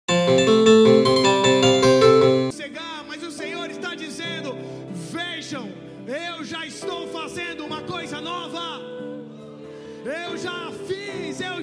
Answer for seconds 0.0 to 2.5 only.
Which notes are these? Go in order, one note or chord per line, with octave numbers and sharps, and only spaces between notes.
F3 A5
C3
A5
A3
A3 A5
C3
C3 C6
C6
G3 A5
C3 A5
C3 F5
C3 C5
C3 A4
C3